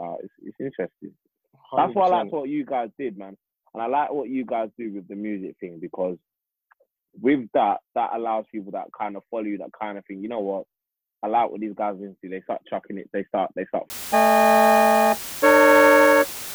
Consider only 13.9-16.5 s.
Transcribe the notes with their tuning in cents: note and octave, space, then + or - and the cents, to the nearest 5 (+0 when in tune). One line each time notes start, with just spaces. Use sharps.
A3 +0 D#5 -30 G#5 -30
D4 +40 A#4 -35 C#5 +0